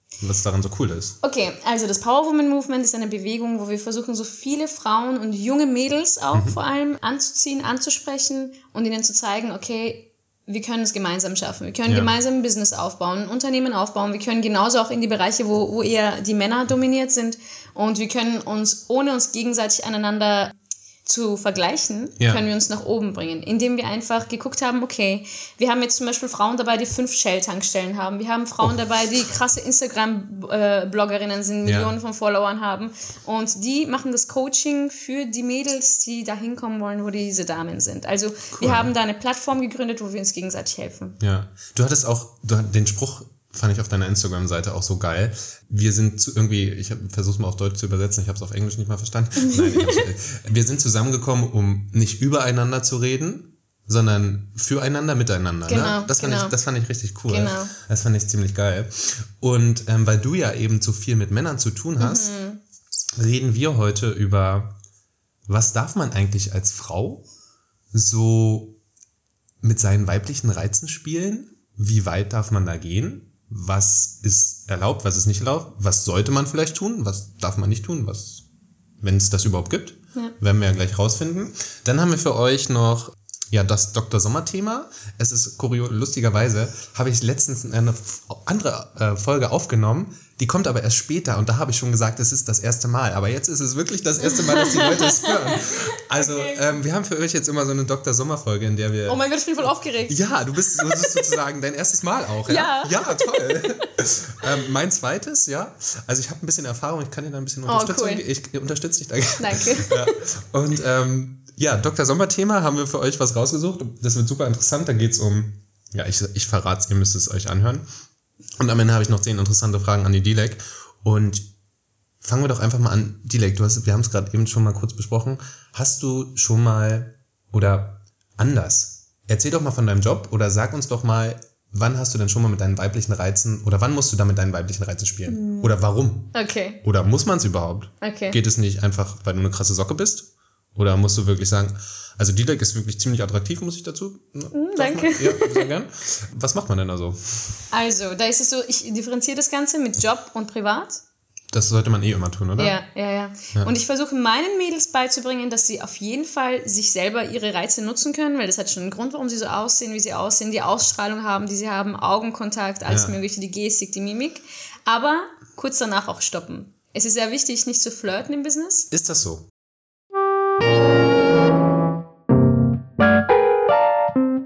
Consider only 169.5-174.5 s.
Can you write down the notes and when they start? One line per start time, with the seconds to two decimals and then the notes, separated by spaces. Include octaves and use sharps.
170.13 G4
170.61 F#1 F2 A#2 C#4 A#4
171.25 E3
172.29 E2 G2 C3 A#3
172.99 G2 A3 D5 F#5 F6 G#6
173.29 G#4 A#4 B4 G5 G#5
173.69 D5 F5 A5 A#5
174.16 C4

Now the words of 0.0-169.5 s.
was daran so cool ist. Okay, also das Power Woman Movement ist eine Bewegung, wo wir versuchen, so viele Frauen und junge Mädels auch Mhm. vor allem anzuziehen, anzusprechen und ihnen zu zeigen, okay, wir können es gemeinsam schaffen. Wir können Ja. gemeinsam ein Business aufbauen, ein Unternehmen aufbauen. Wir können genauso auch in die Bereiche, wo, wo eher die Männer dominiert sind. Und wir können uns, ohne uns gegenseitig aneinander zu vergleichen, Ja. können wir uns nach oben bringen, indem wir einfach geguckt haben, okay, wir haben jetzt zum Beispiel Frauen dabei, die fünf Shell-Tankstellen haben, wir haben Frauen Oh. dabei, die krasse Instagram-Bloggerinnen sind, Ja. Millionen von Followern haben und die machen das Coaching für die Mädels, die da hinkommen wollen, wo diese Damen sind. Also wir haben da eine Plattform gegründet, wo wir uns gegenseitig helfen. Ja. Du hattest auch, du, hat- den Spruch fand ich auf deiner Instagram-Seite auch so geil. Wir sind zu, irgendwie, ich versuche es mal auf Deutsch zu übersetzen, ich habe es auf Englisch nicht mal verstanden. Nein, hab's, wir sind zusammengekommen, um nicht übereinander zu reden, sondern füreinander, miteinander. Genau, ne? das, fand genau. ich, das fand ich richtig cool. Genau. Das fand ich ziemlich geil. Und ähm, weil du ja eben so viel mit Männern zu tun hast, Mhm. reden wir heute über, was darf man eigentlich als Frau so mit seinen weiblichen Reizen spielen? Wie weit darf man da gehen? Was ist erlaubt, was ist nicht erlaubt? Was sollte man vielleicht tun? Was darf man nicht tun? Was, wenn es das überhaupt gibt? Ja. Werden wir ja gleich rausfinden. Dann haben wir für euch noch ja, das Dr. Sommer-Thema. Es ist kurios, lustigerweise habe ich letztens eine andere äh, Folge aufgenommen, die kommt aber erst später und da habe ich schon gesagt, es ist das erste Mal. Aber jetzt ist es wirklich das erste Mal, dass die Leute es hören. Also, Okay. ähm, wir haben für euch jetzt immer so eine Dr. Sommer-Folge, in der wir. Oh mein Gott, ich bin voll aufgeregt. Ja, du bist, du bist sozusagen dein erstes Mal auch, ja? Ja. Ja, toll. ähm, mein zweites, ja. Also ich habe ein bisschen Erfahrung, ich kann dir da ein bisschen Unterstützung Oh, cool. Ich unterstütze dich da gerne. Danke. Ja. Und ähm, ja, Dr. Sommer-Thema haben wir für euch was rausgesucht. Das wird super interessant. Da geht's um, ja, ich, ich verrate es, ihr müsst es euch anhören. Und am Ende habe ich noch zehn interessante Fragen an die Dilek. Und fangen wir doch einfach mal an. Dilek, du hast, wir haben es gerade eben schon mal kurz besprochen. Hast du schon mal oder anders? Erzähl doch mal von deinem Job oder sag uns doch mal, wann hast du denn schon mal mit deinen weiblichen Reizen oder wann musst du da mit deinen weiblichen Reizen spielen? Oder warum? Okay, Oder muss man es überhaupt? okay. Geht es nicht einfach, weil du eine krasse Socke bist? Oder musst du wirklich sagen, also Dilek ist wirklich ziemlich attraktiv, muss ich dazu? sagen? Mm, danke. Ja, sehr gern. Was macht man denn da so? Also, da ist es so, ich differenziere das Ganze mit Job und Privat. Das sollte man eh immer tun, oder? Ja, ja, ja, Ja. Und ich versuche meinen Mädels beizubringen, dass sie auf jeden Fall sich selber ihre Reize nutzen können, weil das hat schon einen Grund, warum sie so aussehen, wie sie aussehen, die Ausstrahlung haben, die sie haben, Augenkontakt, alles Ja. Mögliche, die Gestik, die Mimik. Aber kurz danach auch stoppen. Es ist sehr wichtig, nicht zu flirten im Business. Ist das so?